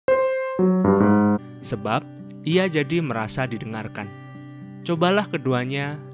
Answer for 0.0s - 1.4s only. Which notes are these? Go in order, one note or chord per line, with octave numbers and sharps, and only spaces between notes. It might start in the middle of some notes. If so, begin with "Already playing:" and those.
C5
F#3
G2
G#2